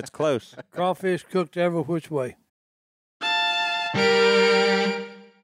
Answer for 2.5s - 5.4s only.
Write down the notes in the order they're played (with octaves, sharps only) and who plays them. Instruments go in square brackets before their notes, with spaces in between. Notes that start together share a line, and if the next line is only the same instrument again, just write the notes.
[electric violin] F5 A5
[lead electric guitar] G3 [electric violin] A#4 D7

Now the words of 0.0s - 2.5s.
It's close. Crawfish cooked every which way.